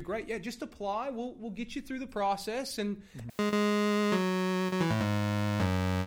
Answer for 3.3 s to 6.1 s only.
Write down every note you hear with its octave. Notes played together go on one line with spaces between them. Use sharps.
G#3
G#3
F#3
F#3
E3
A2
G#2
F#2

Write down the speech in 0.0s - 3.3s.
Great, yeah, just apply. We'll we'll get you through the process, and mm-hmm.